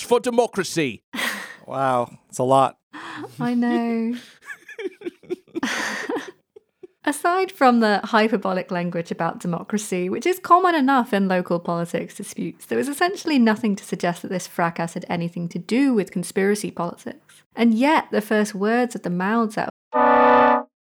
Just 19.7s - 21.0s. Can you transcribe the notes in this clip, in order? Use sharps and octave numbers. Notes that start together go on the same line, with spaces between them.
B3 C#4 B4 D5 D#5 A5